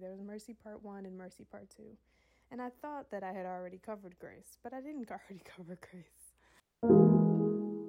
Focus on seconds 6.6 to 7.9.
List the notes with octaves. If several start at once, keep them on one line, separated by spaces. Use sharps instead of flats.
A#3
E3 G#3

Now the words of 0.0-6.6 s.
There was mercy part one and mercy part two. And I thought that I had already covered grace, but I didn't already cover grace.